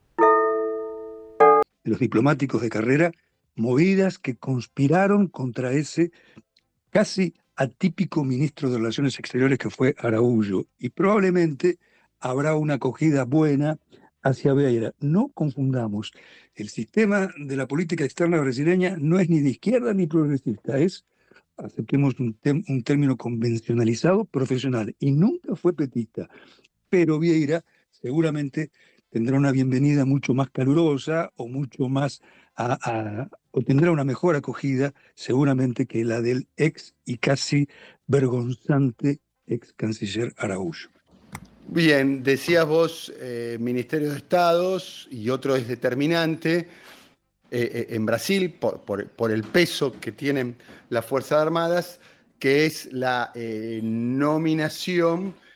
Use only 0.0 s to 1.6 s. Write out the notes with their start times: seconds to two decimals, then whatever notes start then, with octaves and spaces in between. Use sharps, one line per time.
0.19 E4 A4 E5
1.40 D4 A4 D5 F#5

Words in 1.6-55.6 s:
de los diplomáticos de carrera, movidas que conspiraron contra ese casi atípico ministro de Relaciones Exteriores que fue Araújo. Y probablemente habrá una acogida buena hacia Beira. No confundamos, el sistema de la política externa brasileña no es ni de izquierda ni progresista, es, aceptemos un, un término convencionalizado, profesional, y nunca fue petista pero Vieira seguramente tendrá una bienvenida mucho más calurosa o mucho más o tendrá una mejor acogida seguramente que la del ex y casi vergonzante ex canciller Araújo. Bien, decías vos, eh, Ministerio de Estados y otro es determinante eh, eh, en Brasil por, el peso que tienen las Fuerzas Armadas, que es la nominación